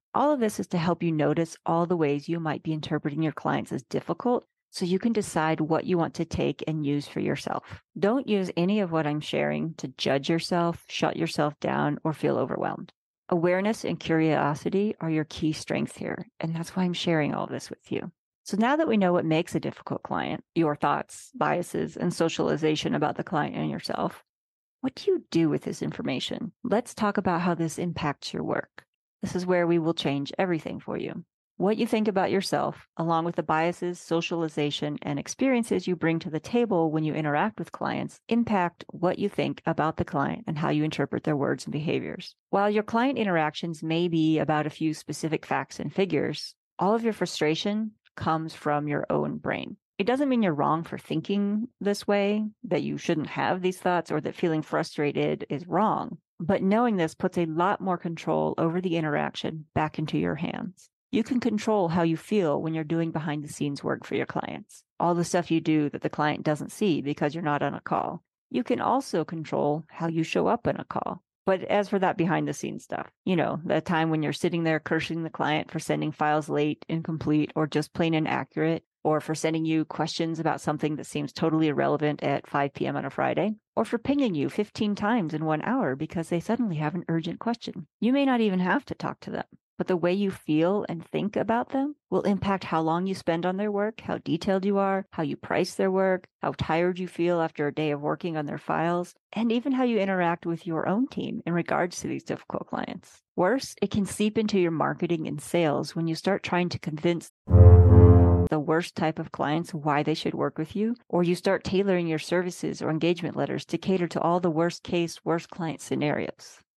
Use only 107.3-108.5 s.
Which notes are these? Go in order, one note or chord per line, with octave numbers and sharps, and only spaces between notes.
F2 G#2
F2 G#2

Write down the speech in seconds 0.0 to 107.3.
All of this is to help you notice all the ways you might be interpreting your clients as difficult so you can decide what you want to take and use for yourself. Don't use any of what I'm sharing to judge yourself, shut yourself down, or feel overwhelmed. Awareness and curiosity are your key strengths here. And that's why I'm sharing all this with you. So now that we know what makes a difficult client, your thoughts, biases, and socialization about the client and yourself, what do you do with this information? Let's talk about how this impacts your work. This is where we will change everything for you. What you think about yourself, along with the biases, socialization, and experiences you bring to the table when you interact with clients, impact what you think about the client and how you interpret their words and behaviors. While your client interactions may be about a few specific facts and figures, all of your frustration comes from your own brain. It doesn't mean you're wrong for thinking this way, that you shouldn't have these thoughts, or that feeling frustrated is wrong. But knowing this puts a lot more control over the interaction back into your hands. You can control how you feel when you're doing behind the scenes work for your clients. All the stuff you do that the client doesn't see because you're not on a call. You can also control how you show up in a call. But as for that behind the scenes stuff, you know, the time when you're sitting there cursing the client for sending files late, incomplete, or just plain inaccurate, or for sending you questions about something that seems totally irrelevant at 5 p.m. on a Friday, or for pinging you 15 times in one hour because they suddenly have an urgent question. You may not even have to talk to them but the way you feel and think about them will impact how long you spend on their work, how detailed you are, how you price their work, how tired you feel after a day of working on their files, and even how you interact with your own team in regards to these difficult clients. Worse, it can seep into your marketing and sales when you start trying to convince